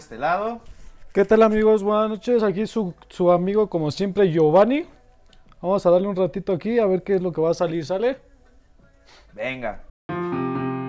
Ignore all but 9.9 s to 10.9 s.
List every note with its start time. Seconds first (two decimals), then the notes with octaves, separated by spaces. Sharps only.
10.09 F3
10.32 C3
10.55 C3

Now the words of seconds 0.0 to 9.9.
este lado. ¿Qué tal amigos? Buenas noches. Aquí su, su amigo como siempre Giovanni. Vamos a darle un ratito aquí a ver qué es lo que va a salir. ¿Sale? Venga,